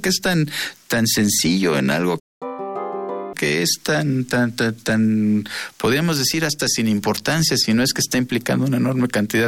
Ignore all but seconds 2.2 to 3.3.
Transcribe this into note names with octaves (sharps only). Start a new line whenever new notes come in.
C4 B4 D5
G3
F4 G#4 C5
G3
D4 B4 D5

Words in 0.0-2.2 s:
que es tan tan sencillo, en algo